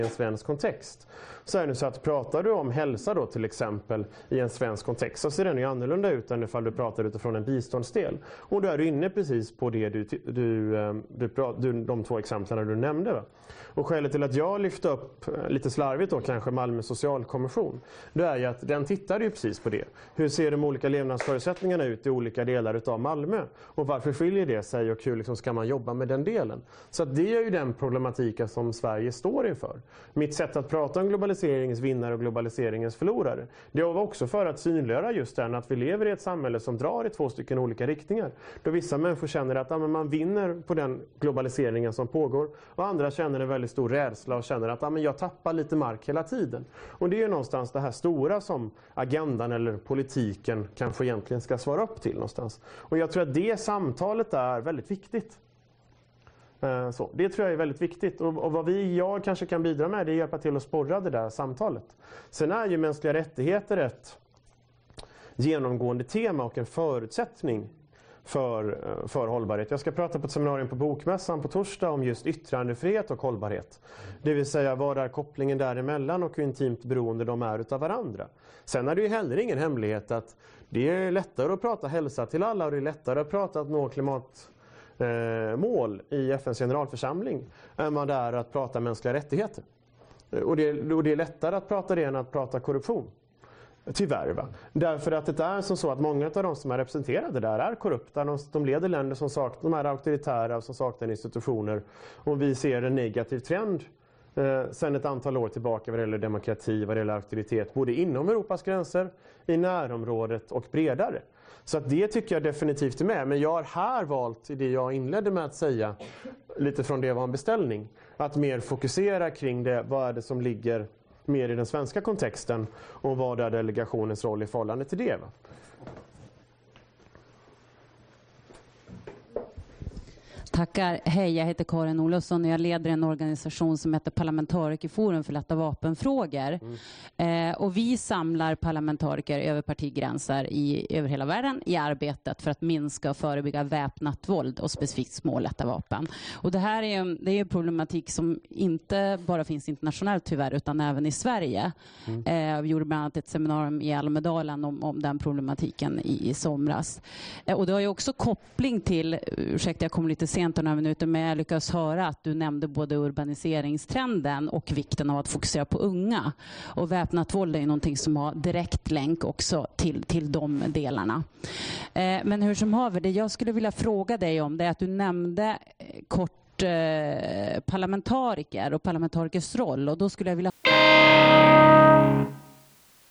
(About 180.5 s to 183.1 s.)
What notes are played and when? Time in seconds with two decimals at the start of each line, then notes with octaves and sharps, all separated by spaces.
180.67 C#2 D#4 C5